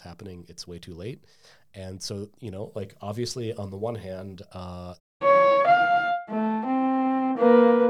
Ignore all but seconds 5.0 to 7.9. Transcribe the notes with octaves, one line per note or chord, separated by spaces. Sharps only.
C#5
F5
A3
C4
A#3 B4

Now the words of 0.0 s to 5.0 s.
happening, it's way too late. And so, you know, like obviously, on the one hand, uh,